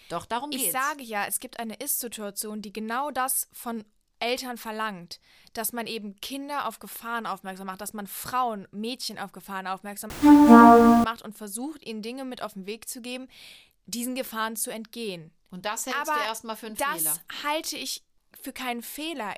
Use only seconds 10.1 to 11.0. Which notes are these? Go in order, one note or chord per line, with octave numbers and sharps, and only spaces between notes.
D4
A#3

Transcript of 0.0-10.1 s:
Doch, darum Ich geht's. sage ja, es gibt eine Ist-Situation, die genau das von Eltern verlangt, dass man eben Kinder auf Gefahren aufmerksam macht, dass man Frauen, Mädchen auf Gefahren aufmerksam